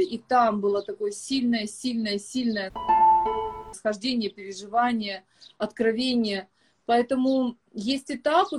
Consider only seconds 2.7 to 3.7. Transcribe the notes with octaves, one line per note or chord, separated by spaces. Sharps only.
B5
F4 A5
A4 B5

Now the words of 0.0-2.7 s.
И там было такое сильное, сильное, сильное